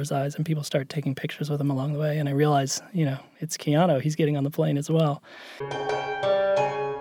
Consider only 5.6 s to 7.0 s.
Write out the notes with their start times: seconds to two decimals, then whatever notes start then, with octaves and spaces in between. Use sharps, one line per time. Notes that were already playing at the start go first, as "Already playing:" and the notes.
Already playing: C#3
5.71 G5
5.89 C#3 G5
6.23 G3
6.56 C#3 G#5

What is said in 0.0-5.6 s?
his eyes, and people start taking pictures with him along the way. And I realize, you know, it's Keanu. He's getting on the plane as well.